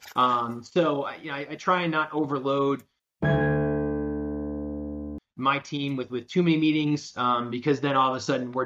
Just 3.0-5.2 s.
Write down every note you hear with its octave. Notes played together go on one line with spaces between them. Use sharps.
D2 G#6